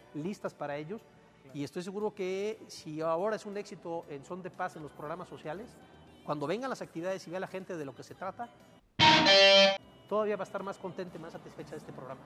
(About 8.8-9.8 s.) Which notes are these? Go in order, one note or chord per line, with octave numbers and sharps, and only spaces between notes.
E2 D#4
D5 G5